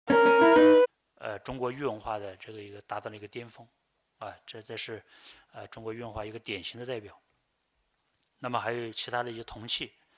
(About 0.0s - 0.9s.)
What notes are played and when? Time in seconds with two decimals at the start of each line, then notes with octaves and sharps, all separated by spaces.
0.10 C#4 A#4
0.26 C#4
0.41 E4
0.56 D#4 B4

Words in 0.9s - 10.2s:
呃中国玉文化的这个一个达到了一个巅峰啊，这这是呃中国玉文化一个典型的代表。那么还有其他的一些铜器